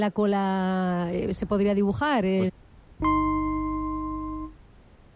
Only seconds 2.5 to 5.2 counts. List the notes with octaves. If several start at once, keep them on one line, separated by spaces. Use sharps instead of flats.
G1 D#4 C6